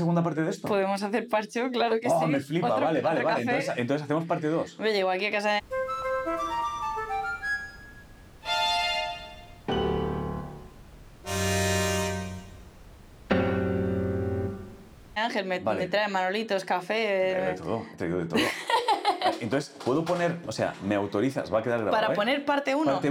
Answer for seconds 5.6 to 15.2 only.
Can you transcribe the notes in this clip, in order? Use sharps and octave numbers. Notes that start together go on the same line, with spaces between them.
C5
E6
C5
E4
D6
A#5
D6
A5
A4
G5
F6
G#6
D#5 F5 A5
D1 A3 B3 G4 F#7
F#2 G3 D#4 F4
F#2 A2 F#3 G3 C4